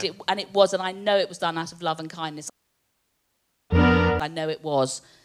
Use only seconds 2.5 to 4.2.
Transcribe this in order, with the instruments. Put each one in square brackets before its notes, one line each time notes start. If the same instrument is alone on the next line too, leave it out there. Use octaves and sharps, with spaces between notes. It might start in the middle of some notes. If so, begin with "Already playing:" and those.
[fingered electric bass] F2 [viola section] B3 D4 A#4